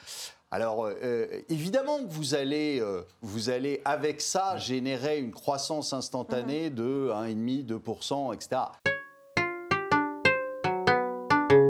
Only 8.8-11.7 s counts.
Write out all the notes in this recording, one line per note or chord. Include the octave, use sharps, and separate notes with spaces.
C#5
F4
G4
D4
C5
F#3
B3
D4
C#3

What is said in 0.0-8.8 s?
Alors, euh, évidemment que vous allez, euh, vous allez, avec ça, générer une croissance instantanée de 1,5, 2%, etc.